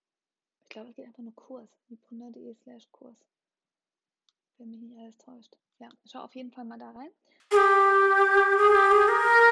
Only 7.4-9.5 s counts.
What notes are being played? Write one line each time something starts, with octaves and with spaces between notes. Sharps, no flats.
G#4
G4
G#4
G4
G#4
A#4